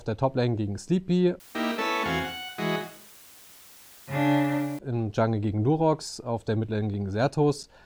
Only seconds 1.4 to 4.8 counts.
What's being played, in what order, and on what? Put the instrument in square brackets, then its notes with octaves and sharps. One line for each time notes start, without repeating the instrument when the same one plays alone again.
[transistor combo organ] A#3 D#4 E4 G4
A3 B3 C#4 E4 A4
E2 C4 F#4 F5 G#5
F#5
E3 G#3 F#4 D#5
[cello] C#3 D4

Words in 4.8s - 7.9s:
im Jungle gegen Lurox, auf der Midlane gegen Zertos,